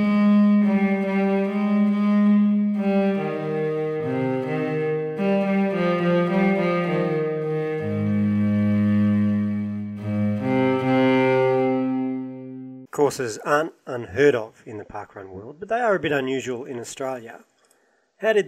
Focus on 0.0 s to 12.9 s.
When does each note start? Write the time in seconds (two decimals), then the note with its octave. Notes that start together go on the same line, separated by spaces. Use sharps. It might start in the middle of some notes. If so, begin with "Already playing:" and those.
Already playing: G#3
0.64 G3
1.06 G3
1.49 G#3
1.92 G#3
2.77 G3
3.20 D#3
4.04 C3
4.46 D#3
5.18 G3
5.45 G3
5.74 F3
6.03 F3
6.31 G3
6.59 F3
6.88 D#3
7.44 D#3
7.87 G#2
9.99 G#2
10.42 C3
10.85 C3